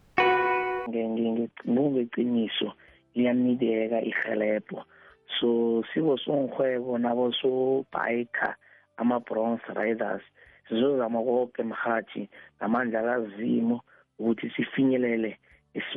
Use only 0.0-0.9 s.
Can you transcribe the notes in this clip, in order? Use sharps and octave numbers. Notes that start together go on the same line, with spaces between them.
F#4 B4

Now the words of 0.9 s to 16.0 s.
ngeqiniso liyanideka ihelebho so sibo songhwebo nabo so-biker ama-bronze riders sizozama konke mhathi ngamandla kazimu ukuthi sifinyelele as